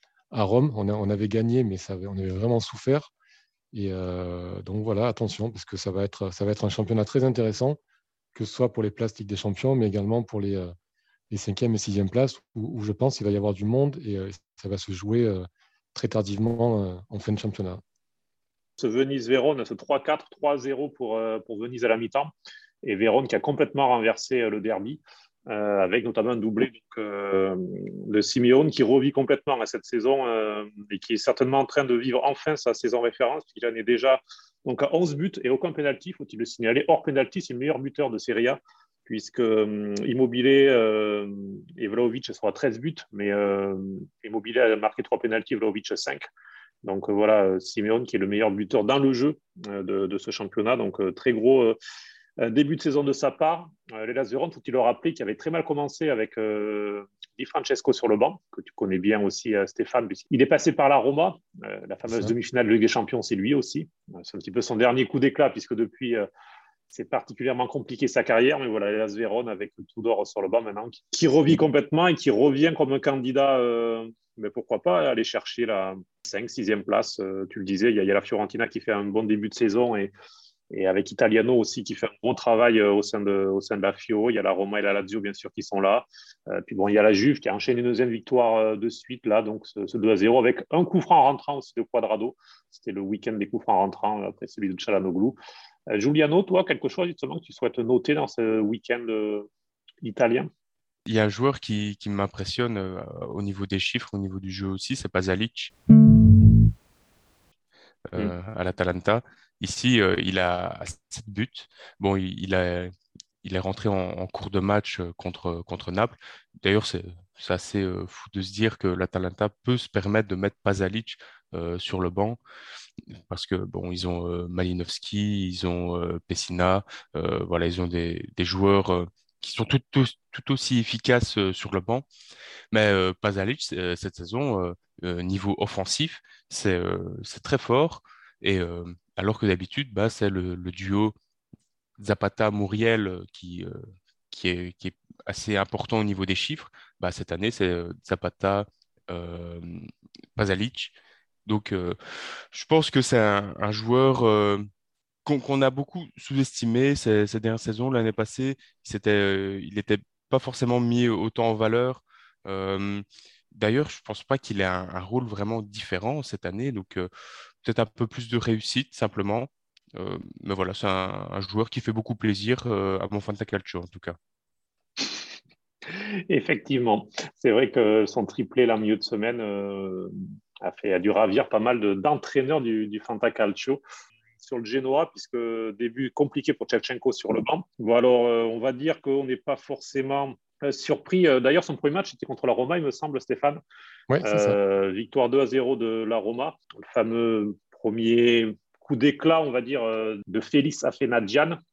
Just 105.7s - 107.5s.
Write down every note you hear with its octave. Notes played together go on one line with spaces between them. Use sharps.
D3 A3
A1
G2
A1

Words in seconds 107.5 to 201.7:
Pasalic mm. à l'Atalanta. Ici, euh, il a 7 buts. Bon, il, a, il est rentré en, cours de match euh, contre, contre Naples. D'ailleurs, c'est assez euh, fou de se dire que l'Atalanta peut se permettre de mettre Pasalic sur le banc parce que bon, ils ont Malinowski, ils ont Pessina, voilà, ils ont des, des joueurs qui sont tout, aussi efficaces sur le banc. Mais Pasalic, cette saison, niveau offensif, c'est très fort. Et alors que d'habitude, bah, c'est le, duo Zapata-Mouriel euh, qui, euh, est, assez important au niveau des chiffres. Bah, cette année, c'est euh, Zapata, euh, Pasalic. Donc, je pense que c'est un, joueur qu'on a beaucoup sous-estimé ces, ces, dernières saisons. L'année passée, il n'était pas forcément mis autant en valeur. D'ailleurs, je ne pense pas qu'il ait un, rôle vraiment différent cette année. Donc, peut-être un peu plus de réussite simplement. Euh, mais voilà, c'est un, joueur qui fait beaucoup plaisir euh, à mon Fantacalcio en tout cas. Effectivement, c'est vrai que son triplé là, milieu de semaine euh, a, fait, a dû ravir pas mal d'entraîneurs du, du Fantacalcio sur le Genoa, puisque début compliqué pour Tchevchenko sur le banc. Bon, alors, on va dire qu'on n'est pas forcément surpris. D'ailleurs, son premier match était contre la Roma, il me semble, Stéphane. Euh, victoire 2 à 0 de la Roma, le fameux premier coup d'éclat, on va dire, euh, de Félix Afenadjian,